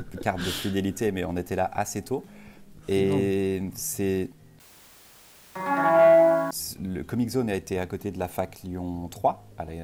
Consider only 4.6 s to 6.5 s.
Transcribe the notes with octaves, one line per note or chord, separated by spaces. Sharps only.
F#3
C#4
E3